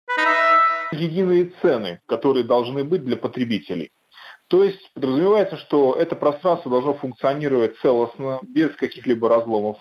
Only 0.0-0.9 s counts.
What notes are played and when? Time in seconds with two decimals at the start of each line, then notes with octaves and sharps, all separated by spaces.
0.09 B4
0.17 D#4
0.26 E5